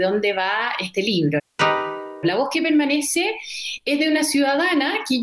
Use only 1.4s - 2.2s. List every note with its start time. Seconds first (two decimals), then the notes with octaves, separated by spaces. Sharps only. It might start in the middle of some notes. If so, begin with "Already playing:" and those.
1.59 D#4 G4 A#4 B4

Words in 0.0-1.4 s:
dónde va este libro.